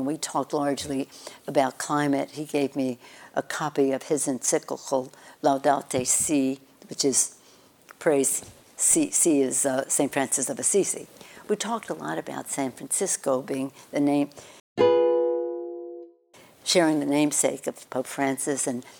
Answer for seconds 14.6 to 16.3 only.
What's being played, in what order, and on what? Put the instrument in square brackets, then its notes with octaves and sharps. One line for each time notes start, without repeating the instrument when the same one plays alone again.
[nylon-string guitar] F4 G#4 B4